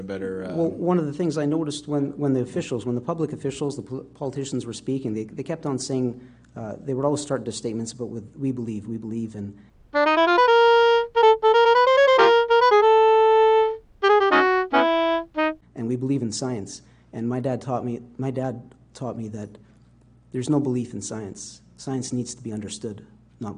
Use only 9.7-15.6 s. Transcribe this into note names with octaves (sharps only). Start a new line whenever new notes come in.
D4
D#4
E4
F4
B4
A#4
A#4
A4
A4
A#4
A#4
B4
C5
C#5
C5
F4 G4 A#4
A#4
B4
G#4
A4
G4
G#4
G4
C#4 D#4 F#4
B3 C#4 E4
D#4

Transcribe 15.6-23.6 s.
and we believe in science. And my dad taught me, my dad taught me that there's no belief in science. Science needs to be understood, not